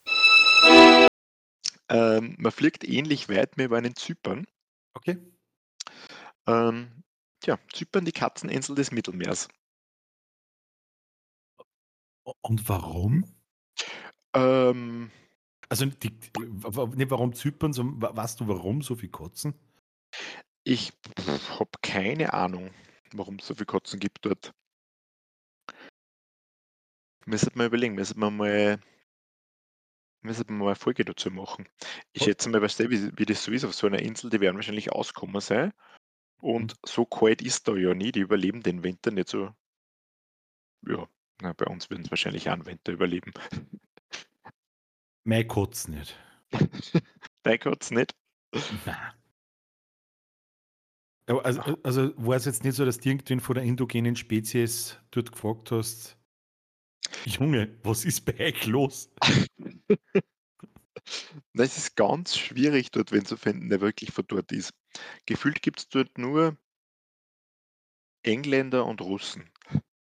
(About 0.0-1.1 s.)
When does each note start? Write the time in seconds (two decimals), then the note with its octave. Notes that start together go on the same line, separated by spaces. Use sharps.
0.11 E6
0.65 B3 E4 G4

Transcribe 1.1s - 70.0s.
Ähm, man fliegt ähnlich weit, wir waren in Zypern. Okay. Ähm, tja, Zypern, die Katzeninsel des Mittelmeers. Und warum? Ähm, also die, nicht warum Zypern, sondern weißt du, warum so viel Kotzen? Ich habe keine Ahnung, warum es so viel Kotzen gibt dort. Müssen wir überlegen, müssen wir mal, müssen wir mal eine Folge dazu machen. Ich schätze mal, weißt du, wie, wie das so ist auf so einer Insel, die werden wahrscheinlich auskommen sein. Und so kalt ist da ja nie, die überleben den Winter nicht so. Ja, na, bei uns würden es wahrscheinlich auch einen Winter überleben. Mein Kotz nicht. Dein Kotz nicht? Nein. Also, also war es jetzt nicht so, dass du irgendwen von der indogenen Spezies dort gefragt hast, Junge, was ist bei euch los? Es ist ganz schwierig, dort wen zu finden, der wirklich von dort ist. Gefühlt gibt es dort nur Engländer und Russen.